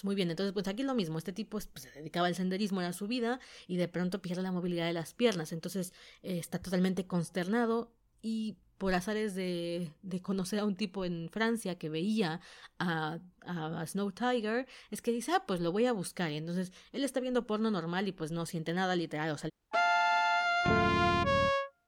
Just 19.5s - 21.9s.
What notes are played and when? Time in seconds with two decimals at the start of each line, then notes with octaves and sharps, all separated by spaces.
19.74 F5 A5
20.66 D#1 F#2 A3 F4
21.25 C#5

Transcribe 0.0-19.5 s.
Muy bien, entonces pues aquí lo mismo, este tipo pues, se dedicaba al senderismo, era su vida, y de pronto pierde la movilidad de las piernas, entonces eh, está totalmente consternado, y por azares de, de, conocer a un tipo en Francia que veía a, a, Snow Tiger, es que dice, ah, pues lo voy a buscar. Y entonces él está viendo porno normal y pues no siente nada literal, o sea,